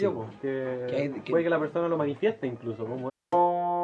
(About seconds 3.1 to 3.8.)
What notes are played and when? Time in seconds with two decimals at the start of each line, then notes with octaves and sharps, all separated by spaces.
3.32 F3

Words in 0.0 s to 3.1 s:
yo, que, Que hay- que- puede que la persona lo manifieste incluso, como